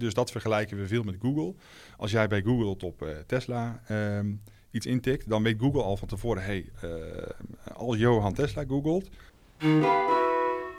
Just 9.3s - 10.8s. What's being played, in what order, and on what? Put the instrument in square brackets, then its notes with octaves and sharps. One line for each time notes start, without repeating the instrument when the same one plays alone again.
[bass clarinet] D#3 [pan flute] D#4
[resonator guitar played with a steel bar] B3 B4 [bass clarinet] G4 [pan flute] F5
[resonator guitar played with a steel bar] E4 [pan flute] F#4 [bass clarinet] B4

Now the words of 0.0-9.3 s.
Dus dat vergelijken we veel met Google. Als jij bij Google op uh, Tesla... Um, iets intikt, dan weet Google al van tevoren: hey, uh, als Johan Tesla googelt,